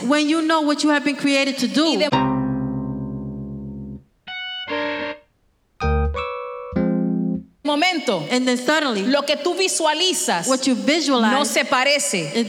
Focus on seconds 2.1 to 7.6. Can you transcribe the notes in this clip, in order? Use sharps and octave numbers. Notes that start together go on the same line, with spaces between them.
C#2 C3 A#5
F#5
D4 A#4 C5 C#5
D2 A#4 G5 D#6
B4 C#5 C#6 D6 E6
F3 G#3 C4